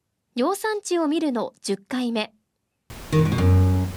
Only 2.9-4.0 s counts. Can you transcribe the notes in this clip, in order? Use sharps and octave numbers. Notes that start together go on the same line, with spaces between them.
D#3
B2
G#2
B2
F#2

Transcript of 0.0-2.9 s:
尿酸値を見るの10回目。